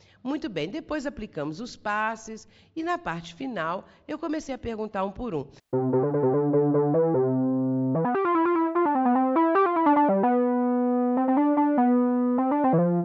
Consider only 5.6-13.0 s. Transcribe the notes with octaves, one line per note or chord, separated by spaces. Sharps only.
C3
C3
D3
D3
C3
D3
D3
D3
E3
C3
E3
B3
G4
F4
E4
F4
E4
F4
D4
C4
B3
C4
E4
G4
F4
E4
D4
D4
G3
B3
C4
C4
D4
D4
B3
C4
D4
C4
E3
F3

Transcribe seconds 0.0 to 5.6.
Muito bem, depois aplicamos os passes e na parte final eu comecei a perguntar um por um.